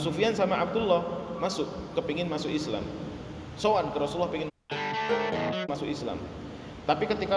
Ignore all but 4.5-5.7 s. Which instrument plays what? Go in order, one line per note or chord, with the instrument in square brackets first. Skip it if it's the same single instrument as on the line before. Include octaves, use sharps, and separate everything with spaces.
[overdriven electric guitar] D3 G3 [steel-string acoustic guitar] A4
[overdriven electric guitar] A3 D4
[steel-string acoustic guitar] G#2 A#4 G5
[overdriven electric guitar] E2 A2 [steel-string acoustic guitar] D#5
[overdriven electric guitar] F#3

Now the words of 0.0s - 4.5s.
Sufyan sama Abdullah masuk, kepingin masuk Islam. Soan ke Rasulullah pengen